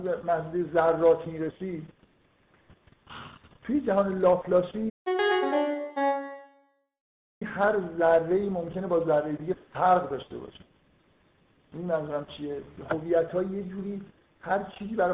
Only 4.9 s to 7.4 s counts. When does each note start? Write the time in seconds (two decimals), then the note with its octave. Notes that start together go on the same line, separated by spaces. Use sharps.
5.07 F#4
5.19 G#4
5.31 F#4
5.42 C#4
5.52 D4
5.97 C#4